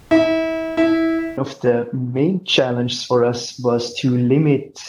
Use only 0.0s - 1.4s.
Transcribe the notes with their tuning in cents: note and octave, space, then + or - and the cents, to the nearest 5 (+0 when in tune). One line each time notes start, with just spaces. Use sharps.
E4 -30
E4 -15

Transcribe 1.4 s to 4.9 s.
of the main challenges for us was to limit